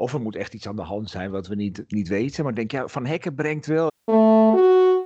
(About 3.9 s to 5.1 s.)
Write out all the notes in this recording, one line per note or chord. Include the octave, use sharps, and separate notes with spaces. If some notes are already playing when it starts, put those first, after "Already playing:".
A3
F#4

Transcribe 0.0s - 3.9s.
Of er moet echt iets aan de hand zijn wat we niet, niet weten. Maar denk, ja, Van Hekken brengt wel...